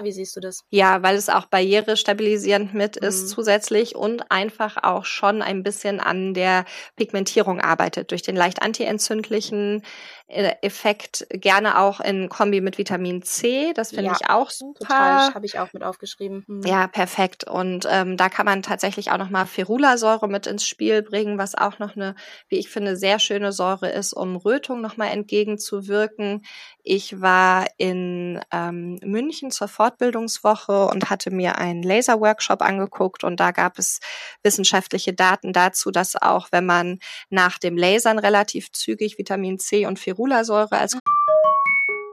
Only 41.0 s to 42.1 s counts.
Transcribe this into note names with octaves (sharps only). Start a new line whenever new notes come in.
D6
D#5
C#6
C#7
G#4